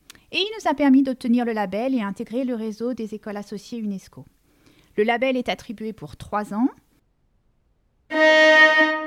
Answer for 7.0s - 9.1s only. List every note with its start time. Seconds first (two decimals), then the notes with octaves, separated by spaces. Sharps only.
8.13 D#4 D#5